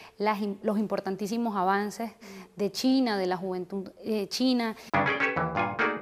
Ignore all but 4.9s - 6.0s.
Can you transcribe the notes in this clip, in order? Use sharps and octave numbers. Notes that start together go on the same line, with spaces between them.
G2 C#3 C#4 D4
C#4 G#4 D5 G5
C#4 G4 A4 B4 C#5
D#2 E3
G2 A#2 F4 F#5 G#5
A3 A#3 D#4 F#4 G#4 D5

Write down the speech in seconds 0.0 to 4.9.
los importantísimos avances de China, de la juventud eh, china